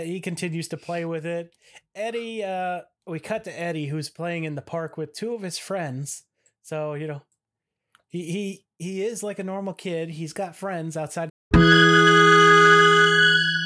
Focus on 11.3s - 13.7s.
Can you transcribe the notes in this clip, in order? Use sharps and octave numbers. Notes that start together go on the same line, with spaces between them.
E3 G#4 F#6 G#6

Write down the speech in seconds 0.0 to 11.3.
he continues to play with it. Eddie, uh, we cut to Eddie, who's playing in the park with two of his friends. So you know, he he he is like a normal kid. He's got friends outside